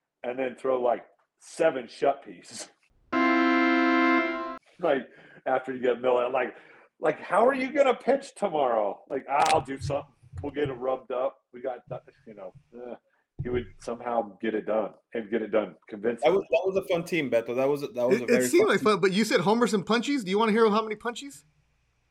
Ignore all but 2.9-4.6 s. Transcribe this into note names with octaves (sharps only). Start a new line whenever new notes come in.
C4 E4 F4